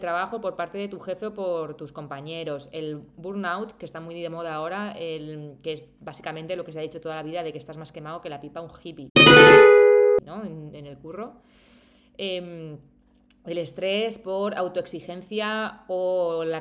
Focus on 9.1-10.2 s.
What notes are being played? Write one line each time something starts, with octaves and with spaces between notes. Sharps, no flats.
D#5
B4
A4
G#4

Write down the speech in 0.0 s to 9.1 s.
trabajo por parte de tu jefe o por tus compañeros, el burnout, que está muy de moda ahora, el, que es básicamente lo que se ha dicho toda la vida de que estás más quemado que la pipa un hippie